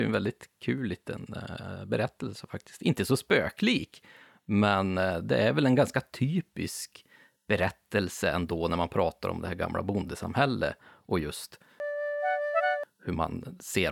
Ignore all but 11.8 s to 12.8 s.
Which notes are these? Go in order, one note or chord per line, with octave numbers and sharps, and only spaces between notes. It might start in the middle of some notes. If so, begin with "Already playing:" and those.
Already playing: D5
F#5
E5
F#5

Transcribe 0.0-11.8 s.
en väldigt kul liten berättelse faktiskt. Inte så spöklik, men det är väl en ganska typisk berättelse ändå när man pratar om det här gamla bondesamhället och just